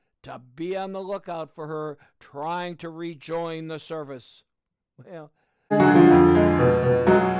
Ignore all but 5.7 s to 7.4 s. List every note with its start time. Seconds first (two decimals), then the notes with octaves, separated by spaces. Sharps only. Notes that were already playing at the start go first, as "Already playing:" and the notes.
Already playing: D3 G#3 G#4
5.80 F#3 F#4
5.87 D3
5.95 F3 F4
6.11 F2
6.35 G#3
6.59 B2
6.83 B2
7.07 F#3 G#3 F#4